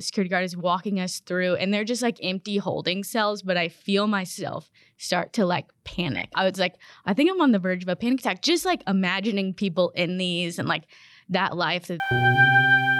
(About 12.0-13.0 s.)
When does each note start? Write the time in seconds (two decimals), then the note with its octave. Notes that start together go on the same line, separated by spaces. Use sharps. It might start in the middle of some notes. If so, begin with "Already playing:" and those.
Already playing: G5
12.11 B2
12.35 C#3
12.41 C3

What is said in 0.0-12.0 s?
security guard is walking us through, and they're just like empty holding cells. But I feel myself start to like panic. I was like, I think I'm on the verge of a panic attack, just like imagining people in these and like that life that